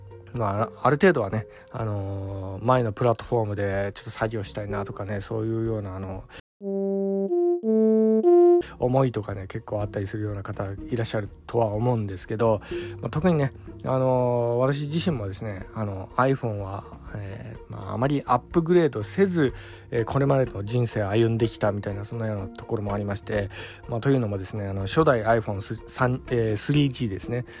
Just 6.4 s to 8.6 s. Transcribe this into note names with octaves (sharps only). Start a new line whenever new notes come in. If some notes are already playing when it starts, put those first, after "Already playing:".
G3
F4
A3
F4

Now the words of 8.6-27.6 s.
思いとかね結構あったりするような方いらっしゃるとは思うんですけど、まあ、特にね、あのー、私自身もですね iPhone は、えー、まあ、あまりアップグレードせず、えこれまでの人生歩んできたみたいなそんなようなところもありまして、まあ、というのもですねあの初代 iPhone3、え 3G ですね、